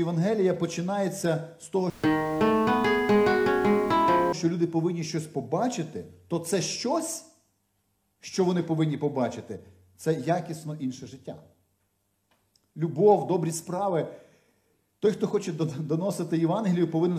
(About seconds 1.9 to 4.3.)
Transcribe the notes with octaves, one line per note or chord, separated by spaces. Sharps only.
D#3
A3
B3
G#4
G#3
F#4
C#4
G#3
E4
F3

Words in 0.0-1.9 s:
Євангелія починається з того,